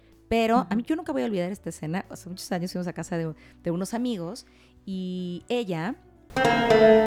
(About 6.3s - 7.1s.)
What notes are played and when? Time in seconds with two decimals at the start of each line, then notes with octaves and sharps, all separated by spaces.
6.36 C4
6.45 A#3
6.70 A3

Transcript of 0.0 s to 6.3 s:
Pero a mí yo nunca voy a olvidar esta escena. Hace muchos años fuimos a casa de, de unos amigos y ella